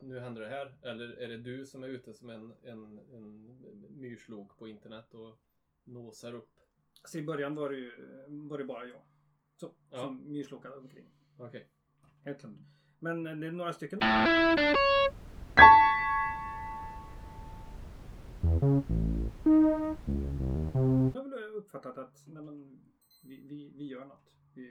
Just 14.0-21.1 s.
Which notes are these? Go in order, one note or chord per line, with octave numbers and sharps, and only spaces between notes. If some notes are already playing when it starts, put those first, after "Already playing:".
A2
E4
D4
C#5
A5 C#6 G#6 B6
E2
C#3
A1
D#4
C#2
C2
D#2
C3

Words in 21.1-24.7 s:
har väl uppfattat att nej, men, vi, vi, vi gör något. Vi,